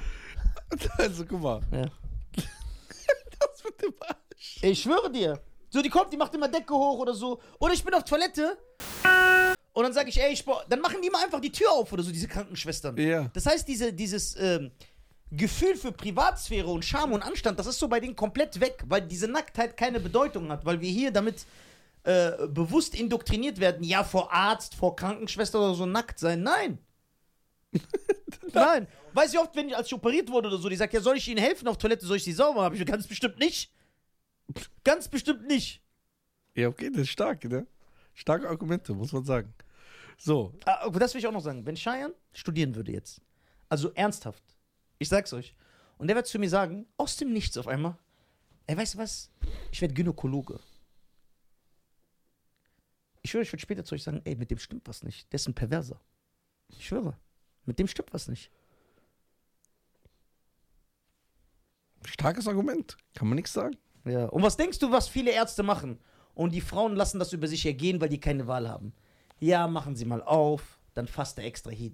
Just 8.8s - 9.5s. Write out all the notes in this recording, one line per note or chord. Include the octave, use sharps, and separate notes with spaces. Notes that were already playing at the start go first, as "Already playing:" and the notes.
F#4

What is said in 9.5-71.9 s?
und dann sage ich, ey, ich dann machen die immer einfach die Tür auf oder so, diese Krankenschwestern. Ja. Das heißt, diese, dieses ähm, Gefühl für Privatsphäre und Charme und Anstand, das ist so bei denen komplett weg, weil diese Nacktheit keine Bedeutung hat, weil wir hier damit äh, bewusst indoktriniert werden, ja, vor Arzt, vor Krankenschwester oder so nackt sein. Nein. Nein. Weiß ich oft, wenn ich, als ich operiert wurde oder so, die sagt, ja, soll ich Ihnen helfen auf Toilette, soll ich sie sauber machen? Ich ganz bestimmt nicht. Ganz bestimmt nicht. Ja, okay, das ist stark, ne? Starke Argumente, muss man sagen. So, Ah, das will ich auch noch sagen. Wenn Cheyenne studieren würde jetzt, also ernsthaft, ich sag's euch, und der wird zu mir sagen, aus dem Nichts auf einmal, ey, weißt du was? Ich werde Gynäkologe. Ich schwöre, ich würde später zu euch sagen, ey, mit dem stimmt was nicht. Der ist ein Perverser. Ich schwöre, mit dem stimmt was nicht. starkes Argument. Kann man nichts sagen. Ja. Und was denkst du, was viele Ärzte machen? Und die Frauen lassen das über sich ergehen, weil die keine Wahl haben. Ja, machen sie mal auf, dann fasst er extra hier.